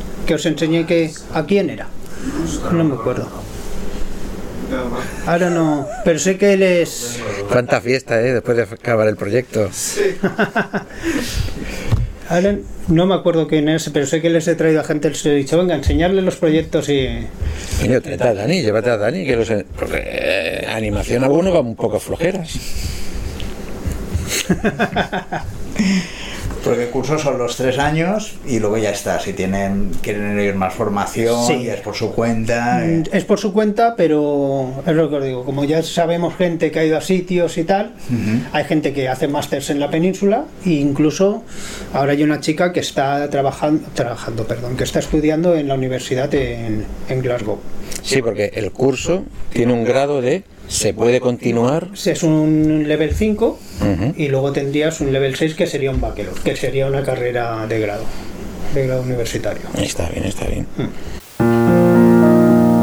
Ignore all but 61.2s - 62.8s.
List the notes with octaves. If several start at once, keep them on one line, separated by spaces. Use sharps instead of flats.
A#2
F3
A#3
D#4
A#2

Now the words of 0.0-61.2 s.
Que os enseñé que. ¿A quién era? No me acuerdo. Ahora no. Pero sé que él es. Cuánta fiesta, ¿eh? Después de acabar el proyecto. Ahora no me acuerdo quién es, pero sé que les he traído a gente, les he dicho, venga, enseñarle los proyectos y... Trata a Dani, llévate a Dani, que los, porque eh, animación alguno va un poco flojeras. Porque el curso son los tres años y luego ya está. Si tienen quieren ir más formación, Sí. ya es por su cuenta. eh. Mm, Es por su cuenta, pero es lo que os digo, como ya sabemos gente que ha ido a sitios y tal, hay gente que hace másters en la península e incluso ahora hay una chica que está trabajando, trabajando perdón, que está estudiando en la universidad en, en Glasgow. Sí, porque el curso tiene un grado de se puede continuar. Es un level 5 Ujú. y luego tendrías un level 6 que sería un bachelor, que sería una carrera de grado, de grado universitario. Está bien, está bien. Hmm.